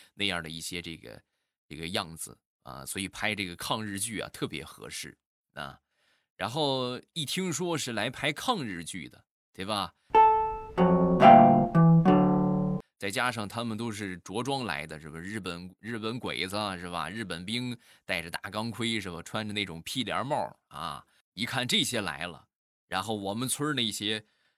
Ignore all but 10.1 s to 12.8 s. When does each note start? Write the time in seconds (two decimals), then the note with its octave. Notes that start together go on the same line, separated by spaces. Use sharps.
10.15 A4
10.78 F2 F#3
11.20 D2 G2 A#2 E5 F5 G5
11.75 E3
12.05 D3 F#3